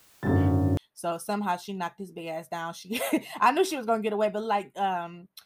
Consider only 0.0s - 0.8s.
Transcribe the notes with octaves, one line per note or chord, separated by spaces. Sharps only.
G#1 F#2 D3 A6